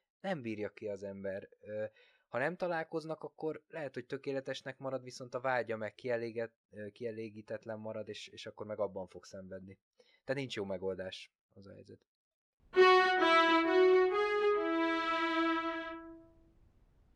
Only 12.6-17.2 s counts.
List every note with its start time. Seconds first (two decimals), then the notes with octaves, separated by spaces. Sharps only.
12.76 F#4
13.21 E4
13.65 F#4
14.11 G#4
14.56 E4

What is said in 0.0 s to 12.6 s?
Nem bírja ki az ember. Ha nem találkoznak, akkor lehet, hogy tökéletesnek marad, viszont a vágya meg kielégít, kielégítetlen marad, és, és akkor meg abban fog szenvedni. Tehát nincs jó megoldás az a helyzet.